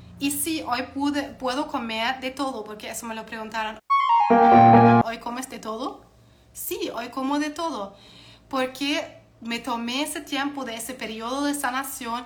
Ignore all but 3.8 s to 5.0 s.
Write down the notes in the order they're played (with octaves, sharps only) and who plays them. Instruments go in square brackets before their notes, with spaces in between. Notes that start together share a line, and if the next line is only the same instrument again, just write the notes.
[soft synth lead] C#6
C6
A#5
G#5
[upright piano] A#3 [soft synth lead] G5
[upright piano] A#2
[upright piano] A#3 [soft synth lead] G#5